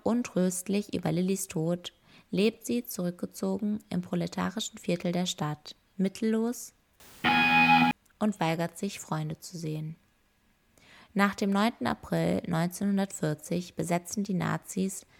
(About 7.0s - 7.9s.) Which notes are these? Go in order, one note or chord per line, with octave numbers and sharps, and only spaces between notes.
E2 G#5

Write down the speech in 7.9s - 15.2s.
und weigert sich, Freunde zu sehen. Nach dem 9. April 1940 besetzen die Nazis